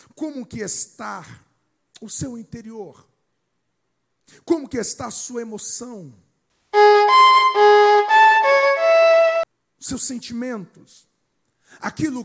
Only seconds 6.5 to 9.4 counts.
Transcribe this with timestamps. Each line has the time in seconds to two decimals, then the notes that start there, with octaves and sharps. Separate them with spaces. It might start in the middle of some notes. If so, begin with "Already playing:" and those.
6.75 G#4
7.09 C6
7.56 G#4
8.11 A5
8.45 C#5
8.79 E5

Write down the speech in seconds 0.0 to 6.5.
como que está o seu interior? Como que está a sua emoção,